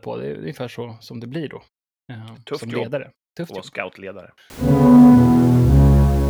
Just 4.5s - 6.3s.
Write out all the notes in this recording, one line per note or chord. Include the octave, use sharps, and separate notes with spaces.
D2 C#3 B3
E2 B2
C#2 C#3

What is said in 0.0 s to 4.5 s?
på. Det är ungefär så som det blir då. eh, Tufft som jobb. ledare. Tufft Och jobb. scoutledare.